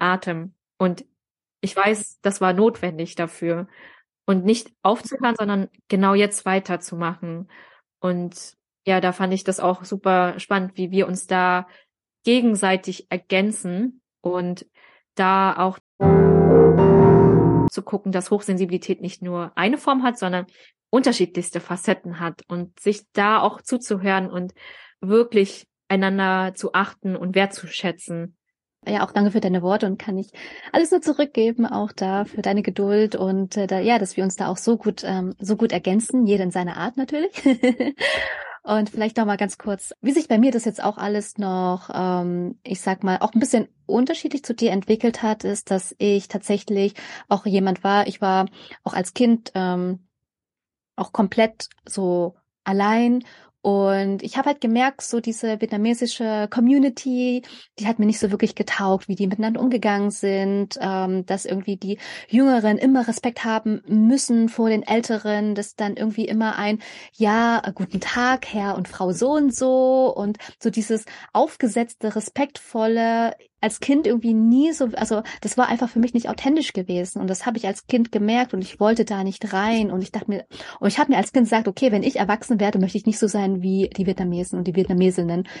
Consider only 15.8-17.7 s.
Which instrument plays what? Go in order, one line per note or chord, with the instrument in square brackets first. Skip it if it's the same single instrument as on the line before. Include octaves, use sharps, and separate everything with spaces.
[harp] F2 E3 B3 [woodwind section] G3
[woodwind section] C2
[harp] A#1 A#5 [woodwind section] G3 A#3
[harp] D#1 C#2